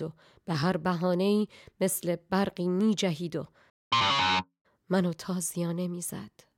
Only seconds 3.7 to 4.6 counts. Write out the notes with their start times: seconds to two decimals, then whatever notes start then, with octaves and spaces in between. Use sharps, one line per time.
3.92 A#2
4.01 G2
4.10 C#3
4.19 F#2